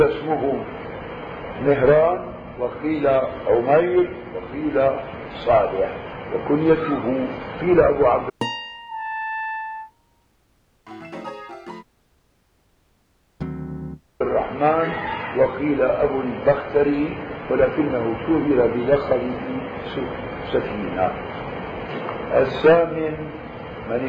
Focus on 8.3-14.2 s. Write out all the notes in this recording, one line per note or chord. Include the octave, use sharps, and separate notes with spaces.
A#5
A5
A2 E4 F#4
E3 E5 C7 E7
F3 A3 C4 C#4 D#4 E4
G#4 C5 C#5 G#5 A#5 D#6
F4 G4 E5
F3 A3 A#5 B5
D2 D#3 F#3 C4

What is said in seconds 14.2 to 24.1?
الرحمن وقيل أبو البختري ولكنه شهر بلقبه سفينة. الثامن من